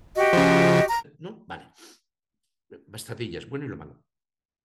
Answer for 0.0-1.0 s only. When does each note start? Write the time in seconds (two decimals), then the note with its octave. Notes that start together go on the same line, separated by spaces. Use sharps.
0.16 F#4 G4 D#5
0.33 C#3 F3
0.87 A#5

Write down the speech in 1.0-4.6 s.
¿No? Vale. Bastadillas, bueno y lo malo.